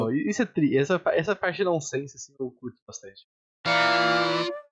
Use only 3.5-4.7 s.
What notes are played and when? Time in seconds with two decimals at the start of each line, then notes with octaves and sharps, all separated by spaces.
3.66 E3 F4 D5 F5 A#5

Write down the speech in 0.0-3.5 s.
bom. Isso é tri. Essa, essa parte nonsense, assim, eu curto bastante.